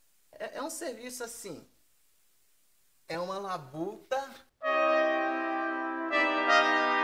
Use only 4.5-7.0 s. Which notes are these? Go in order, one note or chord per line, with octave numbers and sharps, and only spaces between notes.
C4 E4 G4 C#5 D#5
B3 D#4 G4 D5 E5
D#5 F5